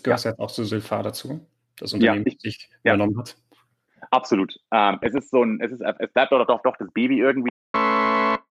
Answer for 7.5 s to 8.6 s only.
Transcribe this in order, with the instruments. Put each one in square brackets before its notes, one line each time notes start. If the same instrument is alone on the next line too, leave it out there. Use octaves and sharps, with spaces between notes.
[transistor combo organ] A3 C#4 B4 E5 C6 C#6